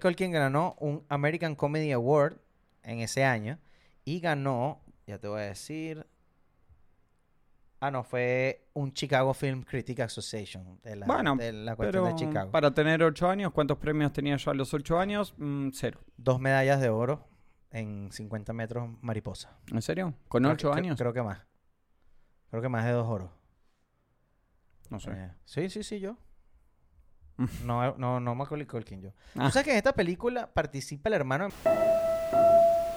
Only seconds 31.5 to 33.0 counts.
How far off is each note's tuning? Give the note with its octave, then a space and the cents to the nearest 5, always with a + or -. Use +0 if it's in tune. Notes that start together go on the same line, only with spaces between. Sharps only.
E5 +0
E5 +35